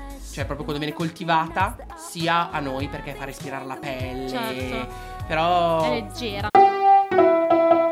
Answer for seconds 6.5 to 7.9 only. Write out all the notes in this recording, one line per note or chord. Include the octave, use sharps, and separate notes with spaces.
G4
F#4
E4
E4
E4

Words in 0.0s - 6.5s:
cioè proprio quando viene coltivata, sia a noi perché fa respirare la pelle. Certo. Però È leggera.